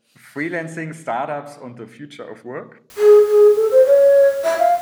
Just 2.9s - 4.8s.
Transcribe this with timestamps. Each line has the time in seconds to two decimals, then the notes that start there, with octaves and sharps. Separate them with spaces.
2.98 G#4
3.27 G#4
3.56 A4
3.71 C5
3.86 C#5
4.44 E5
4.59 F5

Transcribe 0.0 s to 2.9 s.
Freelancing, Startups und the Future of Work.